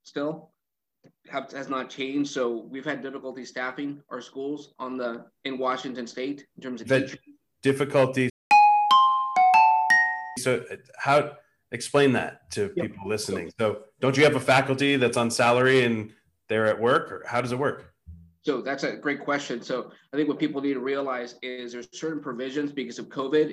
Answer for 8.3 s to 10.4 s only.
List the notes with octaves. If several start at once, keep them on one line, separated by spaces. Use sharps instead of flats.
G#5
C6
F#5
A5
A#6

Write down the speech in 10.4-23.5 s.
So how explain that to yep. people listening? So don't you have a faculty that's on salary and they're at work, or how does it work? So that's a great question. So I think what people need to realize is there's certain provisions because of COVID